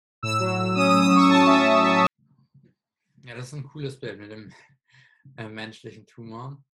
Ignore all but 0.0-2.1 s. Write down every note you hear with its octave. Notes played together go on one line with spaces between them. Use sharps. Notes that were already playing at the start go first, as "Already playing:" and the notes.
A2 E6
F#3
A2
C#4 D#6
D#6
A2
D#6
F#3
C#6
A2 A5
C#4 E5
A2
F#3 E5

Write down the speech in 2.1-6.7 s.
Ja, das ist ein cooles Bild mit dem äh, menschlichen Tumor.